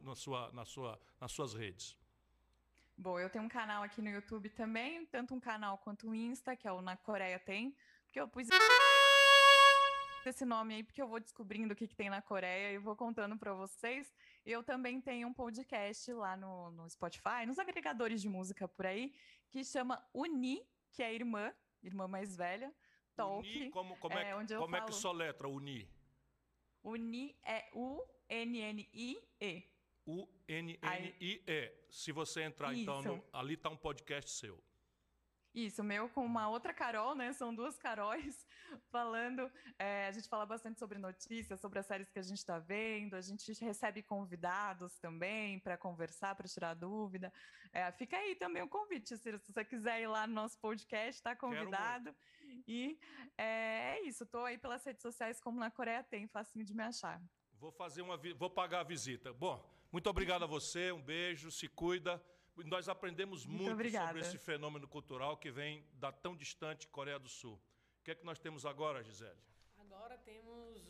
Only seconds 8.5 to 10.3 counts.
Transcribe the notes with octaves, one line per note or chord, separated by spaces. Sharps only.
F#4
A4
B4
C#5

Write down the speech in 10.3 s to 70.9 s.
esse nome aí porque eu vou descobrindo o que, que tem na Coreia e vou contando para vocês. Eu também tenho um podcast lá no, no Spotify, nos agregadores de música por aí, que chama Uni, que é irmã, irmã mais velha. Talk, Uni, como, como, é, é, como é que soletra Uni? Uni é U-N-N-I-E. U-N-N-I-E. Se você entrar, Isso. então, no, ali está um podcast seu. Isso, meu com uma outra Carol, né? São duas Caróis falando. É, a gente fala bastante sobre notícias, sobre as séries que a gente está vendo. A gente recebe convidados também para conversar, para tirar dúvida. É, fica aí também o convite, Ciro, se você quiser ir lá no nosso podcast, está convidado. E é, é isso. Estou aí pelas redes sociais como na Coreia tem, facinho de me achar. Vou fazer uma, vou pagar a visita. Bom, muito obrigado a você, um beijo, se cuida. Nós aprendemos muito, muito sobre esse fenômeno cultural que vem da tão distante Coreia do Sul. O que é que nós temos agora, Gisele? Agora temos